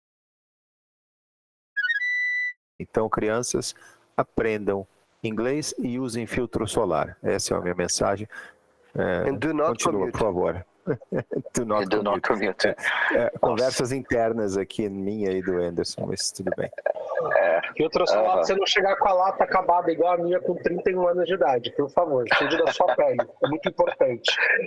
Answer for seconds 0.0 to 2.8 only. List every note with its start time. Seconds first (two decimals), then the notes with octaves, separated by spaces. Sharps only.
1.76 G#6
1.82 F#6
1.88 A#6
1.93 G#6
1.99 B6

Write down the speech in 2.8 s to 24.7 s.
Então, crianças, aprendam inglês e usem filtro solar. Essa é a minha mensagem. É, continua, por favor. do not do not commute. É, é, conversas internas aqui, minha e do Anderson, mas tudo bem. É, filtro solar, uh -huh. você não chegar com a lata acabada igual a minha com 31 anos de idade, por favor, cuide da sua pele, é muito importante.